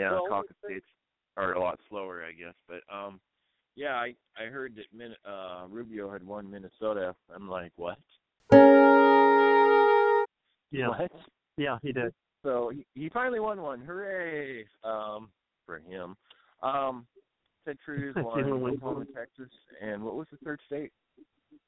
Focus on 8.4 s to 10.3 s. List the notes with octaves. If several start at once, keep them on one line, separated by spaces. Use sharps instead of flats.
C#4 G#4 A#4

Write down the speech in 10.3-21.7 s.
Yeah. What? Yeah, he did. So he, he finally won one. Hooray! Um, for him. Um, Ted Cruz won Oklahoma, Texas, and what was the third state?